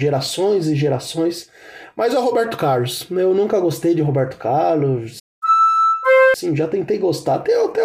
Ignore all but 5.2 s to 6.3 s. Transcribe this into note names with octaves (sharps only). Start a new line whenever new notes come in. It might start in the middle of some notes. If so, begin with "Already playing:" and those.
E6
C5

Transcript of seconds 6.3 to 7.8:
Sim, já tentei gostar. Tem até